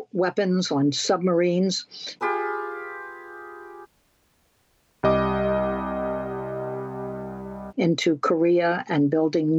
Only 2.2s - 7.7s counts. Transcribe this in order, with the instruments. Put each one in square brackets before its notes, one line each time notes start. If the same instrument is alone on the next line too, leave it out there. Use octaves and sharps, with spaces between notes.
[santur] F4 G4 G#4 B4
[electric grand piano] C2 G3 D#5 D6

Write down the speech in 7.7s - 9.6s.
into Korea and building